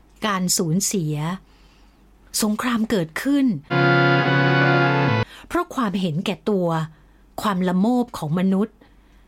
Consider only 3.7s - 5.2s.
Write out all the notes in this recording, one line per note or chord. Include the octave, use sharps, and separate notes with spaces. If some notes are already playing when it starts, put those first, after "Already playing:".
Already playing: C#3 F3 B3 F4
G#4
C#3 F3 B3 F#4
F#4
D4
F4
G#4
A4
A2 B4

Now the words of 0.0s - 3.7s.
การสูญเสียสงครามเกิดขึ้น